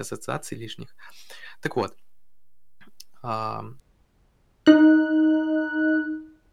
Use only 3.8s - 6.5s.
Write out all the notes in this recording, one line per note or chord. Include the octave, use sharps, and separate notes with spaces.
D#4 F#6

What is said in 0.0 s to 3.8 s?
ассоциаций лишних. Так вот, а,